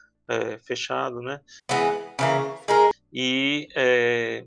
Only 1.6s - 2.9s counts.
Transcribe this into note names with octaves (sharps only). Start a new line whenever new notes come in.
E3 G#3 B3
C#3 E3 A#3
G#3 D#4 A#4